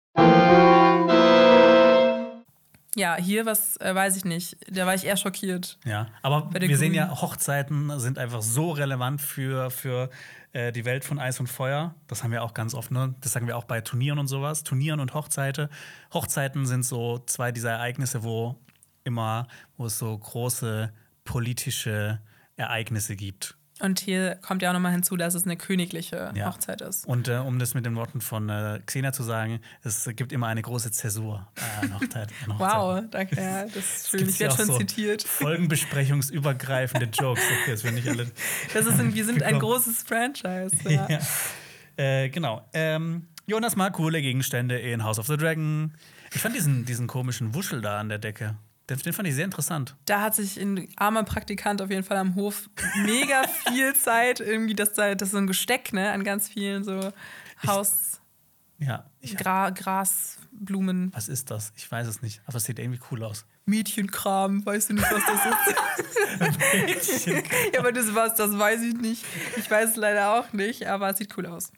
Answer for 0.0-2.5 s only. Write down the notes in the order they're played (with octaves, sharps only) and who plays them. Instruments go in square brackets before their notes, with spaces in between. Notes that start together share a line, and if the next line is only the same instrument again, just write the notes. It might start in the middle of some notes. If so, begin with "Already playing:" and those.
[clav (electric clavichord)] E3 A3 A#3 [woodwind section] F3 [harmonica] F4 G5
[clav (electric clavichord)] F3 [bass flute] E4 [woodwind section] F#4
[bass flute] A#3 [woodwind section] B3 E4 B4 [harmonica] C5 E5